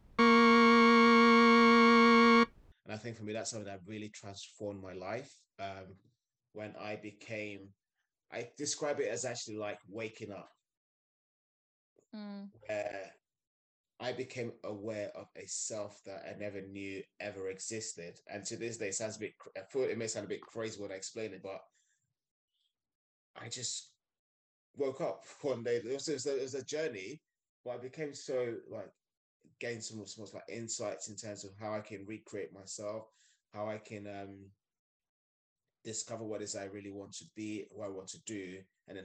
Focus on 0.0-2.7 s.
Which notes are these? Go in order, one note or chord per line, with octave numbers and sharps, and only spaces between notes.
A#3 C#6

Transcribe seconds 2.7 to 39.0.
And I think for me, that's something that really transformed my life. Um, when I became, I describe it as actually like waking up, mm. where I became aware of a self that I never knew ever existed. And to this day, it sounds a bit, I thought it may sound a bit crazy when I explain it, but I just woke up one day. It was, it was, a, it was a journey, but I became so like, gained some, some like insights in terms of how I can recreate myself, how I can um, discover what is I really want to be, what I want to do, and then